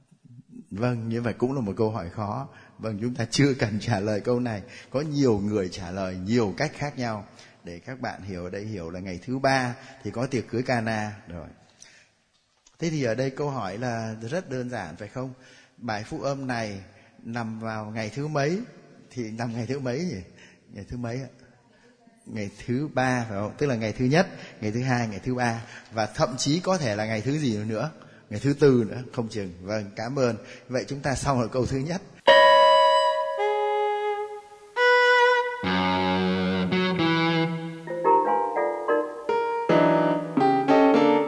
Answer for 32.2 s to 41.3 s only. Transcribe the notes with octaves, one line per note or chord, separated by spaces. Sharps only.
C#5 D#5 B5
G#4
B4
F#2
F#3
E3
F4 C5
D#4 F4 G4 A#4 A#5
D4 B4 F5 G#5 C6
F4 A4 D5 F#5
D#4 F4 F#4 A#4 D5 C6
A#4
E3 F#3 D4 D#4
C#3 G4
C#4 G4 A4 D#5
D3 A#3 D4 A4